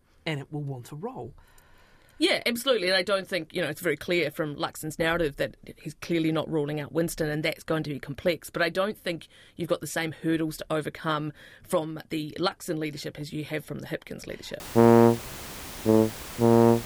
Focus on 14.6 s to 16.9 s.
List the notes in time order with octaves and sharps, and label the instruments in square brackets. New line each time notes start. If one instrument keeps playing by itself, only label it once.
[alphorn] A#2
A2
A#2